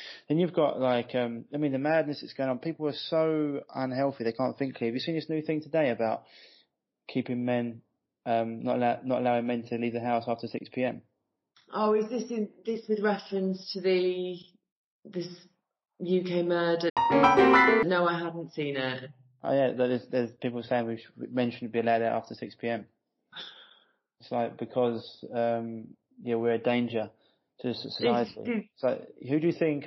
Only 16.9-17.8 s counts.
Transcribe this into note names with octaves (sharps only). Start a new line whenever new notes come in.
A#5
D3 A#3 C#4
G5 B5 E6
A#3 C4 F#4 G4
B5 E6 F#6 A6 B6 C7
A3 A#3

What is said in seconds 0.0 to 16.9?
Then you've got like, um, I mean, the madness that's going on. People are so unhealthy; they can't think clearly. Have you seen this new thing today about keeping men, um, not allow, not allowing men to leave the house after six p.m. Oh, is this in, this with reference to the this UK murder?